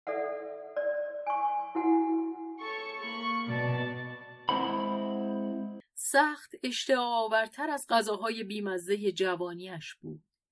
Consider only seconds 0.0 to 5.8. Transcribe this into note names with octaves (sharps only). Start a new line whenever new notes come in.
A4 D5 E5 F#5
D5
G#5 C#6
E4 F#4 F#5 G#5
A4 C#5 C#6
A#3 B5 C#6
B2 D5 A5
G#3 C4 E4 C5 F#5 B5